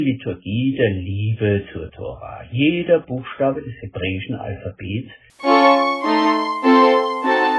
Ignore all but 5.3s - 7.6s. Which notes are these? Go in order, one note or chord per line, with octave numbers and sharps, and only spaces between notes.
C#4 F4 A4 C#6
A3 D#4 A4 C6
C4 F4 A4 C6
C4 D#4 F#4 A4 A5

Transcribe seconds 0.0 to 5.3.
Liturgie der Liebe zur Tora. Jeder Buchstabe des hebräischen Alphabets